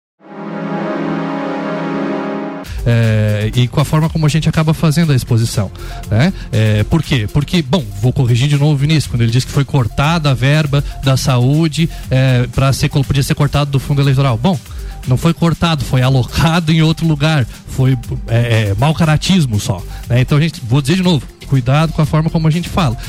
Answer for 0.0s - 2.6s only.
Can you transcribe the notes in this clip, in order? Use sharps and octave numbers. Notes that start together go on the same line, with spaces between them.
E3 F3 G3 G#3 C#4 D#4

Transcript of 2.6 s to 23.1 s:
eh, e com a forma como a gente acaba fazendo a exposição. Né? Eh, por quê? Porque, bom, vou corrigir de novo o Vinícius, quando ele disse que foi cortada a verba da saúde para ser podia ser cortado do fundo eleitoral. Bom, não foi cortado, foi alocado em outro lugar, foi é, é, mau caratismo só. né? Então, gente, vou dizer de novo, cuidado com a forma como a gente fala.